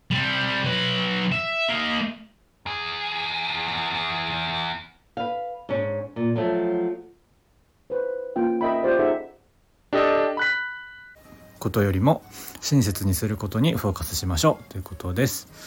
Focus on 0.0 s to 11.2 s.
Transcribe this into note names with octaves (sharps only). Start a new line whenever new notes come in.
G3 C4
F#3 B4
E5
A#3 D#5
E2 G#4
B4 F5
G#2 C#4
A#2
F3 F#3 A3
B4 C5
A#3 C#4 F4 G5
C#4 A#4 D#5 E5 G5 B5
F4 G4 C5 D5
D#4 G#4 A4 E5 F#5
D4 G4 A4 D#5
B5 F#6 B6